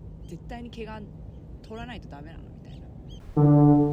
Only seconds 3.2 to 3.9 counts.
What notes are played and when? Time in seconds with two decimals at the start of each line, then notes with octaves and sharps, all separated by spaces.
3.37 D3